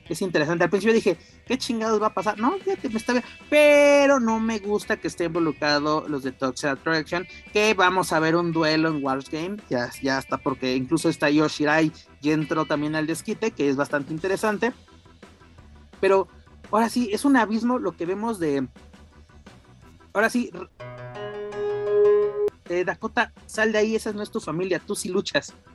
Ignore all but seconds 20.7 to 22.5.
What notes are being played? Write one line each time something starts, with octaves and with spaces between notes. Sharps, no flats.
B2
B2
G#3
G#3
B2 G#4
B2
G#3
G#3
C#3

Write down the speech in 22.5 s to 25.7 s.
eh, Dakota, sal de ahí, esa no es tu familia, tú sí luchas.